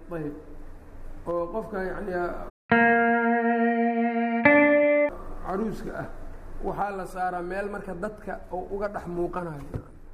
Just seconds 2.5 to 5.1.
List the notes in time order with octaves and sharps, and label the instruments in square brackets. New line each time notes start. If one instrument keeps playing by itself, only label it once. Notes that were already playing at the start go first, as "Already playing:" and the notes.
[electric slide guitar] A#3
D4